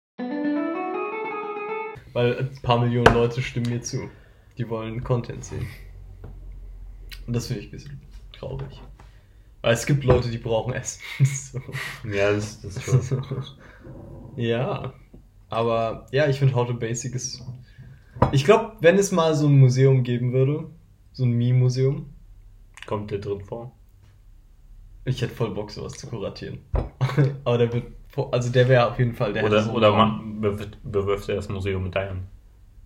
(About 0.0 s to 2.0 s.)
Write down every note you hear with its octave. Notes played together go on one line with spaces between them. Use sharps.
B3
D4
D4
E4
F#4
G#4
A4
A4
G#4
G#4
G#4
A4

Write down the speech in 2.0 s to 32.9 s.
Weil ein paar Millionen Leute stimmen mir zu. Die wollen Content sehen. Und das finde ich ein bisschen traurig. Weil es gibt Leute, die brauchen Essen. so. Ja, das, das ist schon. ja. Aber ja, ich finde How to Basic ist. Ich glaube, wenn es mal so ein Museum geben würde, so ein Meme-Museum, Kommt der drin vor? ich hätte voll Bock, sowas zu kuratieren. Aber der wird. Also der wäre auf jeden Fall der. Oder, so oder man bewirft, bewirft er das Museum mit Eiern?